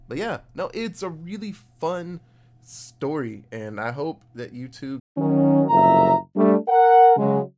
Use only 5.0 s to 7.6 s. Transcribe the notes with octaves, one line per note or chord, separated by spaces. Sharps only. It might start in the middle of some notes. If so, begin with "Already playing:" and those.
D#3 F#3 C#4
F#1 C2 F2 E5 A#5
G3 A3 D4
A#4 F#5
C#3 F#3 G#3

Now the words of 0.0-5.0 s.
but yeah, no, it's a really fun story, and I hope that you two